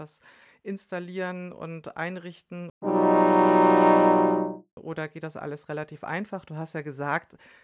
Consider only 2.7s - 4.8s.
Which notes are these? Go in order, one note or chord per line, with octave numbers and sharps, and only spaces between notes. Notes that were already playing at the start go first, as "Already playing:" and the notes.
B2 F#3 G3 D#4 F4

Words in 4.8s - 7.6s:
oder geht das alles relativ einfach? Du hast ja gesagt,